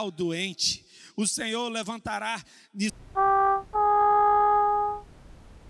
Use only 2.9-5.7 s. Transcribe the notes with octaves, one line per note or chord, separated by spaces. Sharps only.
G4
G#4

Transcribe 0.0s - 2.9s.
o doente. O Senhor levantará, e